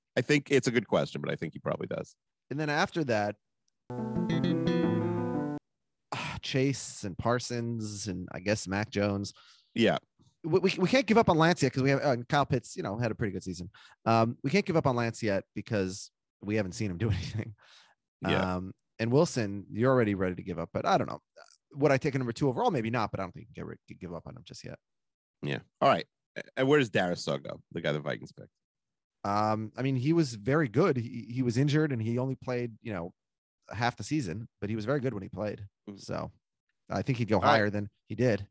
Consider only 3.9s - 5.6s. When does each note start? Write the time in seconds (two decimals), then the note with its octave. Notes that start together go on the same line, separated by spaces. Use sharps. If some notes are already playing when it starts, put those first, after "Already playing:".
Already playing: B2
3.98 A3
4.15 F3 A3
4.29 C3 E3
4.44 F3
4.50 E3
4.66 F3 B3
4.83 A2
5.01 F3
5.17 B3
5.34 D3